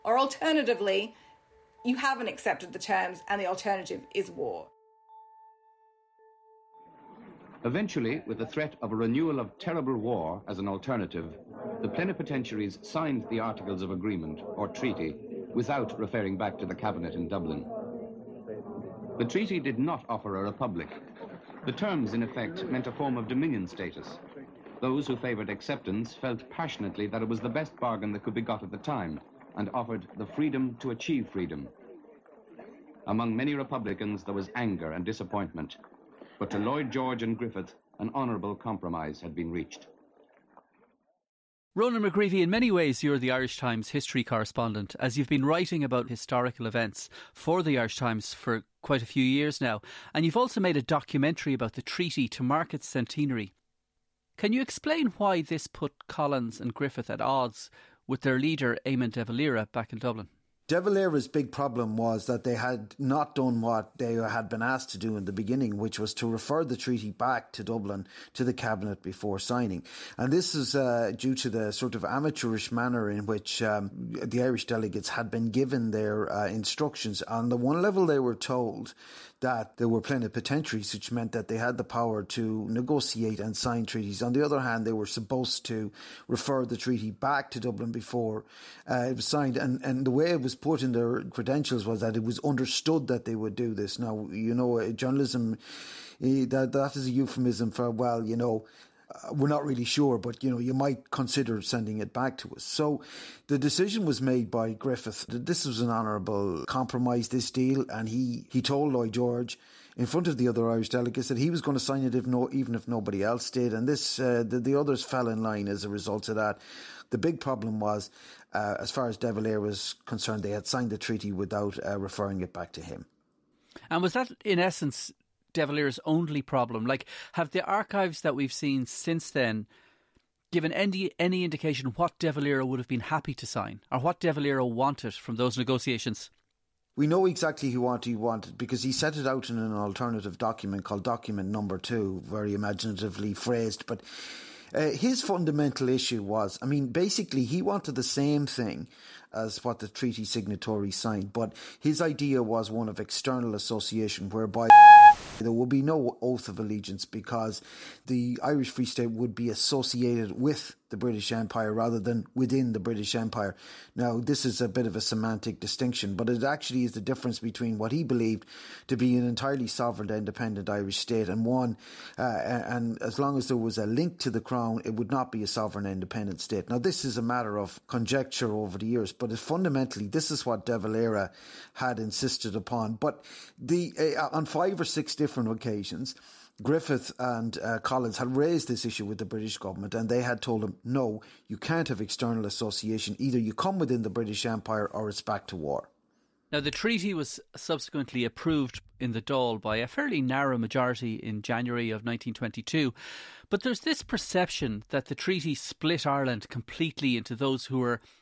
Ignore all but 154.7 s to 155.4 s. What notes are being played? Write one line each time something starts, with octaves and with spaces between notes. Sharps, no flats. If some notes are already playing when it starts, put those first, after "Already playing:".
Already playing: G#5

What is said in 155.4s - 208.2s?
there would be no oath of allegiance because the Irish Free State would be associated with the British Empire rather than within the British Empire. Now, this is a bit of a semantic distinction, but it actually is the difference between what he believed to be an entirely sovereign, independent Irish state and one, uh, and as long as there was a link to the crown, it would not be a sovereign, independent state. Now, this is a matter of conjecture over the years, but fundamentally, this is what De Valera had insisted upon. But the uh, on five or six different occasions, Griffith and uh, Collins had raised this issue with the British government and they had told him, no, you can't have external association. Either you come within the British Empire or it's back to war. Now, the treaty was subsequently approved in the Dáil by a fairly narrow majority in January of 1922. But there's this perception that the treaty split Ireland completely into those who were